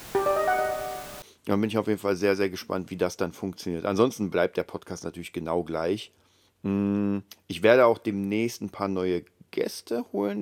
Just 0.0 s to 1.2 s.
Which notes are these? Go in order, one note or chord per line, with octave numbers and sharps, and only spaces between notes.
G4
D5
D#5
F#5
D#5